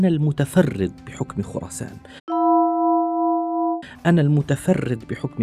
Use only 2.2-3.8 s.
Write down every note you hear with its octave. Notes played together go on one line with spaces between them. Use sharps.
E4 F5 B5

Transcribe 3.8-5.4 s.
أنا المتفرد بحكم